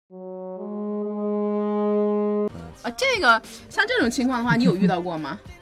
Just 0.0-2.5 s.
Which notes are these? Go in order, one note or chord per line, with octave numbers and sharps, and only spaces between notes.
F#3
G#3
G#3